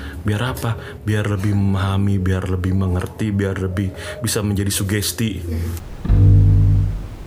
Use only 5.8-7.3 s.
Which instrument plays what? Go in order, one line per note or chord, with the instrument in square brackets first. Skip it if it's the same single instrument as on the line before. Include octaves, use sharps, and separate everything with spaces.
[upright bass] G1 D#3